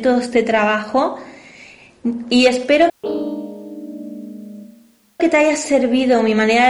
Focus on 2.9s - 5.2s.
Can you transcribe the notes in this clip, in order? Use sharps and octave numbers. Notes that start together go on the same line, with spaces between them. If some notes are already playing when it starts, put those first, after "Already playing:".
G#3 A#3 D4 D#4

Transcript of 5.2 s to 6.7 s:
que te haya servido mi manera